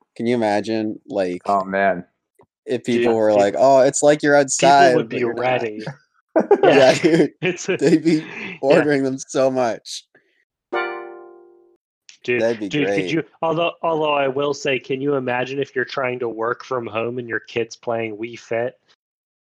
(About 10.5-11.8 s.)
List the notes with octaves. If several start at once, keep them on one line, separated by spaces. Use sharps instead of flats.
F4 G4 A#4 D5 F#5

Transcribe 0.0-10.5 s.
Can you imagine like Oh man. if people Dude, were peop- like, "Oh, it's like you're outside." people would be you're ready. yeah, dude, It's they'd be yeah, ordering them so much.